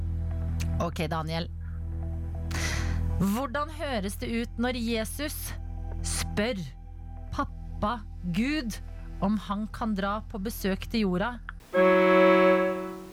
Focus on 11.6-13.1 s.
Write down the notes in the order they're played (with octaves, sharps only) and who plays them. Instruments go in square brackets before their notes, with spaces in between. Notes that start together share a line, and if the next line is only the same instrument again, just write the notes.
[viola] F#3 E4 [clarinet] C#5